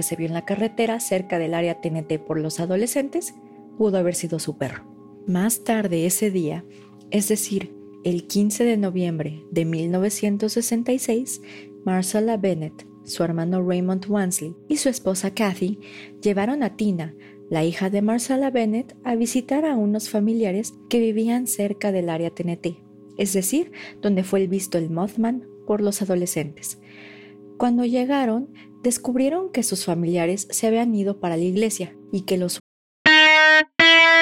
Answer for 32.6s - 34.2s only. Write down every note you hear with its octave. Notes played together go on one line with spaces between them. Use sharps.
D#4
E4